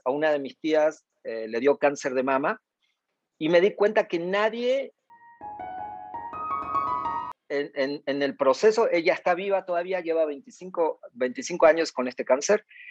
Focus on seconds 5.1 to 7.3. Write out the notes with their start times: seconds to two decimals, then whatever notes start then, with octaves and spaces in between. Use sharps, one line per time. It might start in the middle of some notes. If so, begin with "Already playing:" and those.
Already playing: A#5
5.41 G#5
5.59 F#5
5.78 G#5
6.14 A#5
6.33 D#6
6.51 C#6
6.62 D#6
6.75 C#6
6.87 B5
7.05 A#5